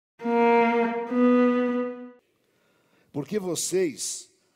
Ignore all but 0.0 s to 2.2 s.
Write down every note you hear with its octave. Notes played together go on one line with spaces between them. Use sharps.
A#3
B3